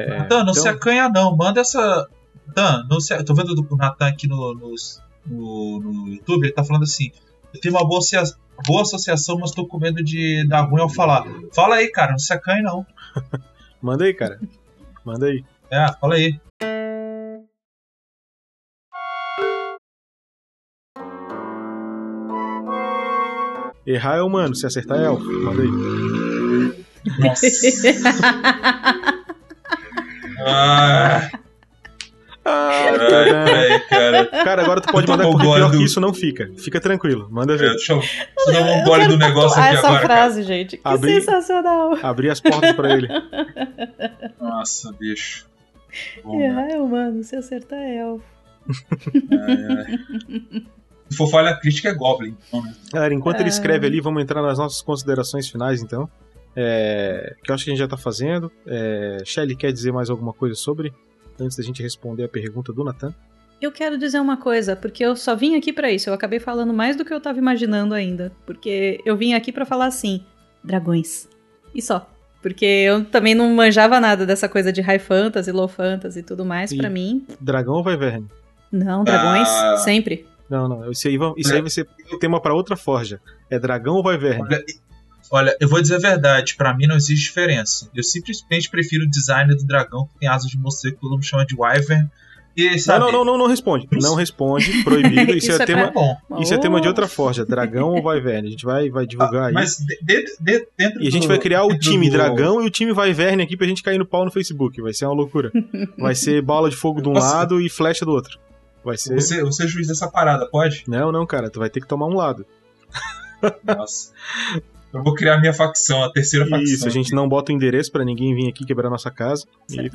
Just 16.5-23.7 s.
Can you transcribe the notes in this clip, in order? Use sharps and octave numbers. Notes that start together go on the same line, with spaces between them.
A3
F5 F#5 C#6
G4 A4
F#2 C4
A2 G3
A3 A4 B5
B3 A#4 C5 C#6
C3 A5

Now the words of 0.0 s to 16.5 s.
É, não então- se acanha não. Manda essa, Natan, no, ce- tô vendo o Natan aqui no, nos- no, no YouTube, ele tá falando assim: eu tenho uma boa, boa associação, mas tô com medo de dar ruim ao falar. Fala aí, cara, não se acanhe não. Manda aí, cara. Manda aí. É, fala aí.